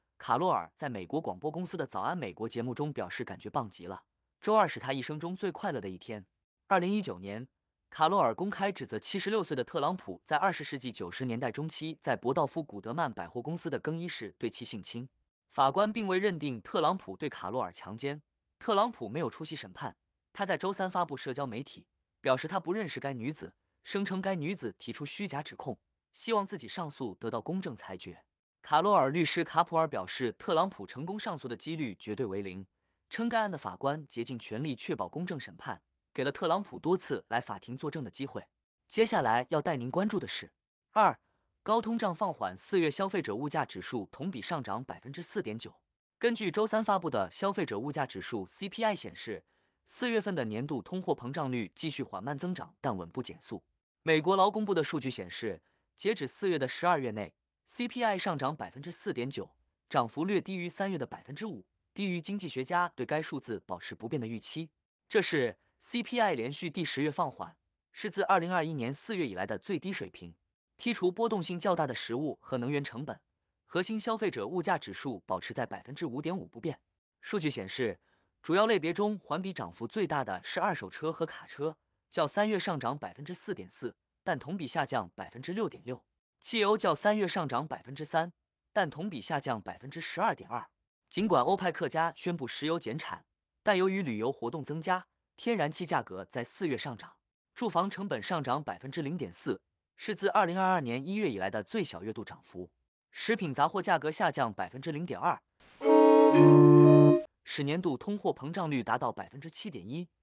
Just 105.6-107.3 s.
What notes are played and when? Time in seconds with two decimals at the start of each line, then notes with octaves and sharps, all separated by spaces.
105.83 C#4 D#4 A4
106.33 D3 F4
106.84 D#5